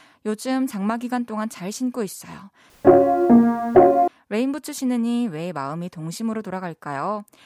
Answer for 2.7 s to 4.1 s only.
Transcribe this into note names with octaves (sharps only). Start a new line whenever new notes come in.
C#4 F4
A#3
C#4 F4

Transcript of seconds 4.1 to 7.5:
레인부츠 신으니 왜 마음이 동심으로 돌아갈까요?